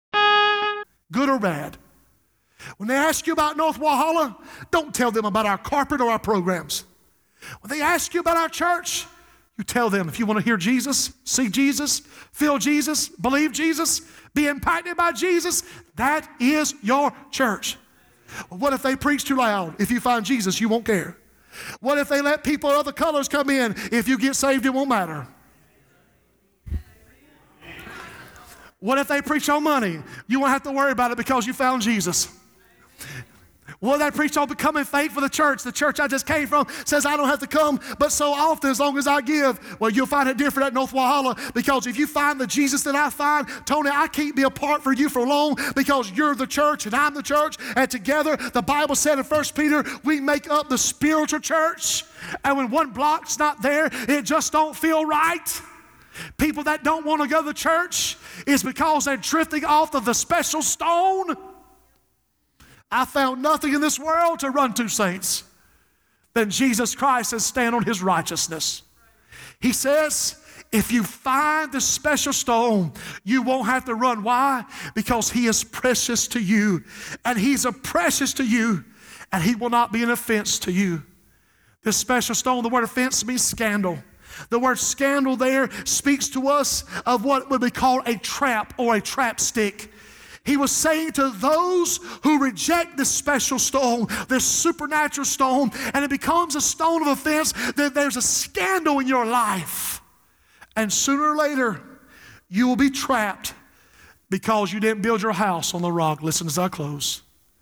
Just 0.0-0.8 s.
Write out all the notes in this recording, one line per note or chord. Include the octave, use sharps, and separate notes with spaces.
G#4